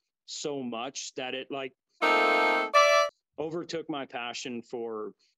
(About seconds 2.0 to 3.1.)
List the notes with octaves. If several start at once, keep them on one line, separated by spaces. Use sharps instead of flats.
A3 A#3 C4 D#4 F4 A4
D5 E5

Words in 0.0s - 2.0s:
so much that it like